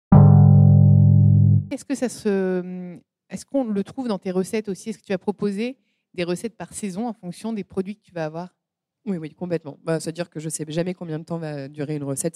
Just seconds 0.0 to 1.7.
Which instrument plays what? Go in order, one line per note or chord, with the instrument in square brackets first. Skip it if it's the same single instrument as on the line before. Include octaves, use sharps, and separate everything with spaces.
[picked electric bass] G#2 D3 G3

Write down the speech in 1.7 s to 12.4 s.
Est-ce que ça se, est-ce qu'on le trouve dans tes recettes aussi? Est-ce que tu vas proposer des recettes par saison en fonction des produits que tu vas avoir Oui, oui, complètement. Bah, C'est-à-dire que je sais jamais combien de temps va durer une recette.